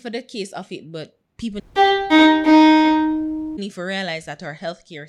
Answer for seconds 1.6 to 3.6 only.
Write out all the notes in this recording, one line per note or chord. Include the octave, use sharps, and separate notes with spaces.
G4
D#4
D#4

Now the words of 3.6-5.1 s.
need to realize that our healthcare